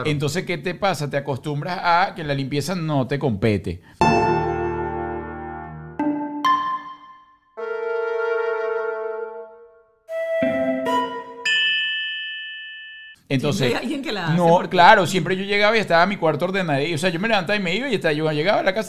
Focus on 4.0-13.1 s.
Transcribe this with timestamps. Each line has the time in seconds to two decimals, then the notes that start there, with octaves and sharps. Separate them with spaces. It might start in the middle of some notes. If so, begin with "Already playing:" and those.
4.01 D#2 A#2 F4 G4 A4 A5
5.99 D4
6.45 C6 A6
7.57 A3 A#4
10.09 E5
10.42 C4
10.86 A#4 B5
11.45 A6 D#7 E7 F#7 G7